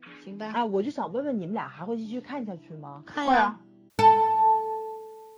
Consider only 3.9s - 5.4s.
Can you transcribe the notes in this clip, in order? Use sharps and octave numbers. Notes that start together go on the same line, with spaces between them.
A4